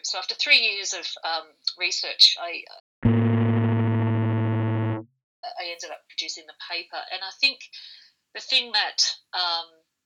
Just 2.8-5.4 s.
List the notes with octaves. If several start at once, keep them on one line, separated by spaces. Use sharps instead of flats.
A2 A#3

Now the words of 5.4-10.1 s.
I ended up producing the paper. And I think the thing that um,